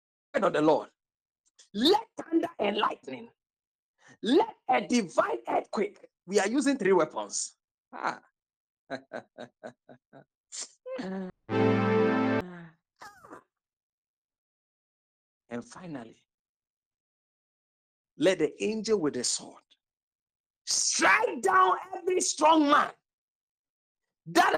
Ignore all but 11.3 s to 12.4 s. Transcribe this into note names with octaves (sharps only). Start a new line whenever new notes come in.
A2 G3 C4 A4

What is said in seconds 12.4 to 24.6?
and finally, let the angel with the sword strike down every strong man that